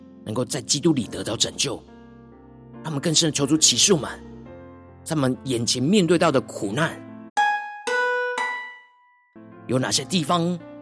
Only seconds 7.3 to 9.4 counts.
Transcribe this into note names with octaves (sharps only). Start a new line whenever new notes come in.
G#5
B4
B5